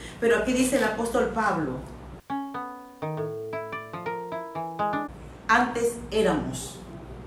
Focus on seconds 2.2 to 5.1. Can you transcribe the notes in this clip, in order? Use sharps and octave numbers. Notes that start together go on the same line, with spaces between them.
C#4
B3
D#3
A2
E4
D5
F3
A#4
E4
E3
G#3
D4